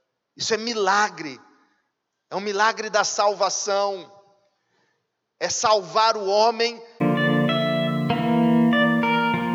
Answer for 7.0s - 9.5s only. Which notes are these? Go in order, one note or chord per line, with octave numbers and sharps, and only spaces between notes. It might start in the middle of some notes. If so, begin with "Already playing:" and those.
Already playing: D3 F3 A#3
D5
E5
E3 A#3
D5
A#4
F3 A#3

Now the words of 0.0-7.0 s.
Isso é milagre, é um milagre da salvação, é salvar o homem